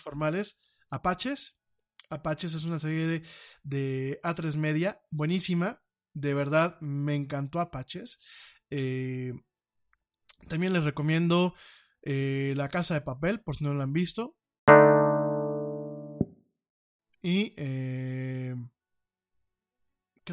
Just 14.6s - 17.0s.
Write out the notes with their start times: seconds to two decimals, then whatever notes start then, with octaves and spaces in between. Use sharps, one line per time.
14.68 D3 A3 D4 D#4